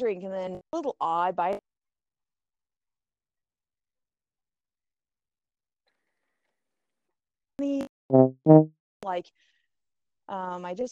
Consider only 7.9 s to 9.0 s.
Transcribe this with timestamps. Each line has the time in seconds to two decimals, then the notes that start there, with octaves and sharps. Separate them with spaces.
8.12 C3
8.47 D#3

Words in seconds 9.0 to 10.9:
like um I just